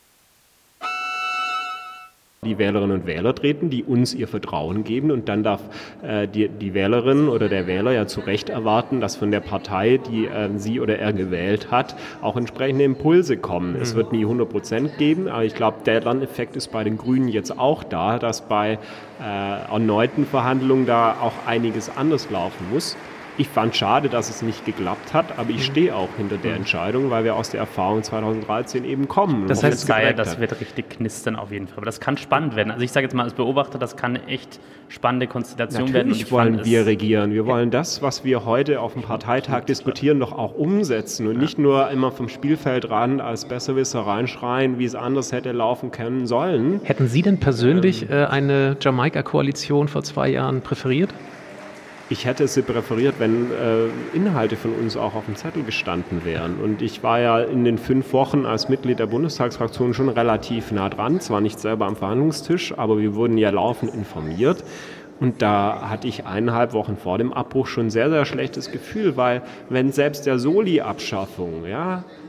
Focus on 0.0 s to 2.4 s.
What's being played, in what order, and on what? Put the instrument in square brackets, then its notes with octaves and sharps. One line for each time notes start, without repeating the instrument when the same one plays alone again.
[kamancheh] F#5 E6